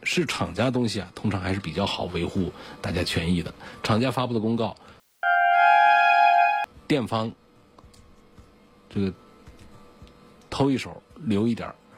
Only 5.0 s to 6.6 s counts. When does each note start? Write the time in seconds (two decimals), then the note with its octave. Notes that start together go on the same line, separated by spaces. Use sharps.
5.23 F5 G5
5.55 G#5